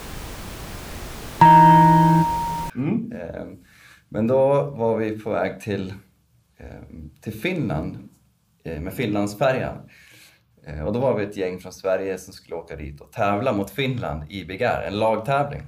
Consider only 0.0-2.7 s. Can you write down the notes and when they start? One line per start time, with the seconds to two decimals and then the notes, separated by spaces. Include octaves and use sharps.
1.41 E3 D#4 A#5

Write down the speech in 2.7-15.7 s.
Mm. Eh, Men då var vi på väg till, eh, till Finland eh, med Finlandsfärjan. Eh, Och då var vi ett gäng från Sverige som skulle åka dit och tävla mot Finland i Big Air, en lagtävling.